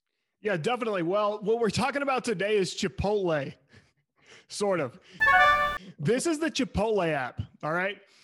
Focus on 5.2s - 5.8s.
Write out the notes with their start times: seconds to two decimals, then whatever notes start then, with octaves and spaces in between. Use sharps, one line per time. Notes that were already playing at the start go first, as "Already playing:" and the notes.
5.21 A5
5.27 C#5
5.33 F#5
5.38 D5